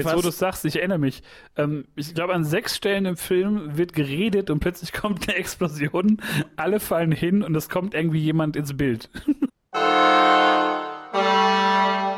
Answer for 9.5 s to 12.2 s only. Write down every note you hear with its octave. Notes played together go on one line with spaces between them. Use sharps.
D#3 G3 F4 A4 C5 F#5
G3 A3